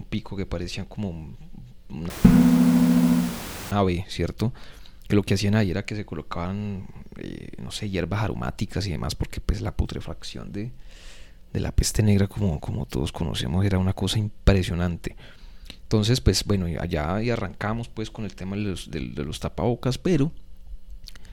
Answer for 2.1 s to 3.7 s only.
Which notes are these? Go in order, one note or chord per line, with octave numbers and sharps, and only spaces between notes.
F3 G#3 A#3 B3